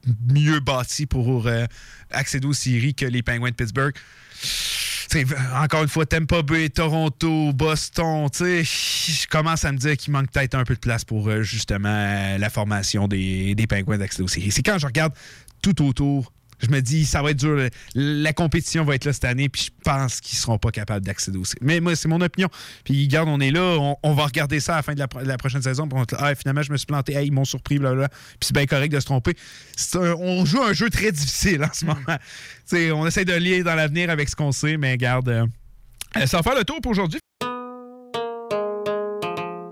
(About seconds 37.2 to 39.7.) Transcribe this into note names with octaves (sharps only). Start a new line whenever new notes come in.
B3
A#3
G#3
G#3
F3
F3